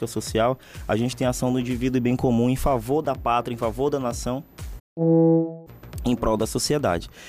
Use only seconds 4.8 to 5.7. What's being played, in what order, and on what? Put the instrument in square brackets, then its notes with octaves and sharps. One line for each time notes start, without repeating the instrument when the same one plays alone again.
[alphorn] E3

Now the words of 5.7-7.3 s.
em prol da sociedade.